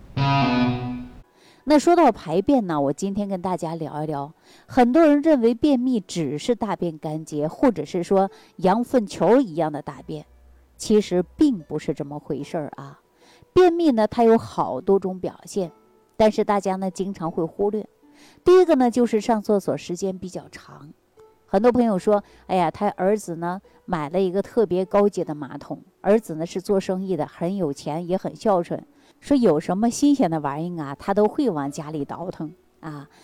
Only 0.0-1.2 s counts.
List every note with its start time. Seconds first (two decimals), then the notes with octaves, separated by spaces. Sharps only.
0.18 C#3
0.41 B2